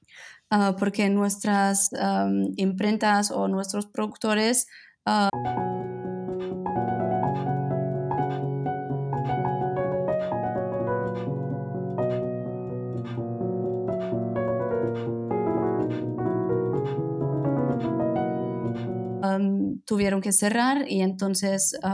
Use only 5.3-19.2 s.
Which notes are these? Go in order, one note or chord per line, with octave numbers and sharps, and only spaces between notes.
B2 G#5
F#5
F#3 G#5
F#3
F#3
F#3
F#3
G#5
A#2 F#5
F#5
F#3 E5
F#5
C#3 G#5
C#3 F#5
F#3 E5
F#3
G#5
C#3 F#5
C#3
C#3 F#5
C#3
B2 G#5
F#5
F#3
G#5
F#3 F#5
C#5
F#3
C#5
F#3 D#5
A#2 G#5
F#5
F#3 C#5
C#5
A#2
B4
F#3
C#3
C#3
F#3
B2 D#5
B2
F#3
B2
A#2
A#2
F#3
F#3
F#3 E5
A#2
F#3 C#5
C#5
A#2 B4
A#4
A#2
A#2
F#3 G#4
E4
A#2 G#4
F#4
B2 D#4
B2
F#4
F#3 E4
B2 A#4
C#3 G#4
E3
C#3 E4
D#4
E3 C#4
B3
B2 A#3
E4
F#3
D#5
F#3 F#5
B2
A#2
F#3